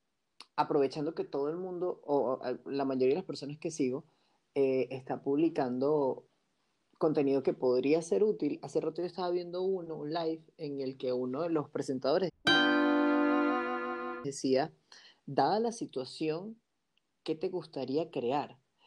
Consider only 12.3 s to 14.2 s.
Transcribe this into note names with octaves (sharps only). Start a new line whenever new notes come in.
B3 D4 F4 G5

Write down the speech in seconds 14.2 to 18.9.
decía, dada la situación, ¿qué te gustaría crear?